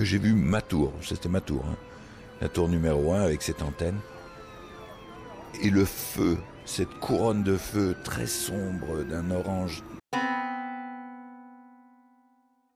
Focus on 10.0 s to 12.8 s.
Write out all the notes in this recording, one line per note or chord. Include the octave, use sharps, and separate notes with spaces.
B3 C4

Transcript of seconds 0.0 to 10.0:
j'ai vu ma tour, c'était ma tour, hein. la tour numéro 1 avec cette antenne. Et le feu, cette couronne de feu très sombre d'un orange